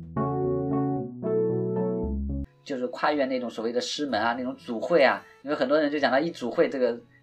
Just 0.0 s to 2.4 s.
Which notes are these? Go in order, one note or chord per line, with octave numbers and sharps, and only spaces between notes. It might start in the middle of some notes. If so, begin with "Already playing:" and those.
Already playing: E2
C#3 A3 C#4 F#4
E2
C#3 A3 C#4 F#4
B2
F#3 A3 E4 A4
B2
F#3 A3 E4 A4
C#2
C#3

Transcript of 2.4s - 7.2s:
就是跨越那种所谓的师门啊，那种组会啊。因为很多人就讲到一组会，这个